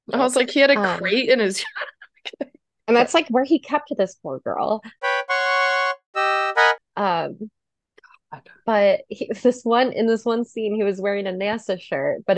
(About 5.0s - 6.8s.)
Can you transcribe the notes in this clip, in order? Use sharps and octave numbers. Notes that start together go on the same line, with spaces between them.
B4 C#5 G5 B5
C#5 F#5 C6 C#6
G4 D#5 E6
A#4 D#5 F#5 G#5 B5